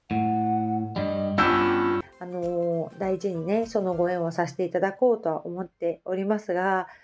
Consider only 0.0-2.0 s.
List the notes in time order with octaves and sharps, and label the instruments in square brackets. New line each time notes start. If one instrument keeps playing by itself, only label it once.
[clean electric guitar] A2 [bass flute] F#5
[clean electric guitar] G2 G3 [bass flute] D#5
[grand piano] G2 E6 G6 [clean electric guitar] B3 C#4 G4 [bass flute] F4